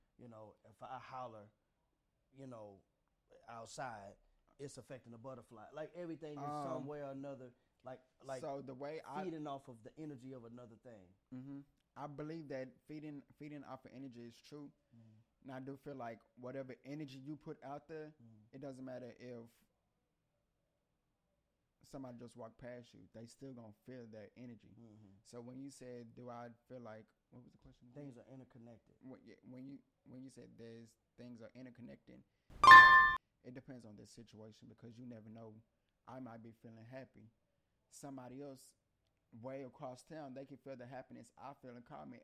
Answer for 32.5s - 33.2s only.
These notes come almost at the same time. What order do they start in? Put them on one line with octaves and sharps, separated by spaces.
D6 C6 A6